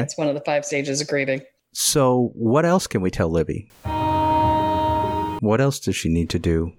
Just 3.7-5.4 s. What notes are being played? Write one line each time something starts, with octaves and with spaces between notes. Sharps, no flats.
F#1 D#4
C#3
F#2
F#1
F#1
G#3
F#2
F#1
G#3 D#4
E3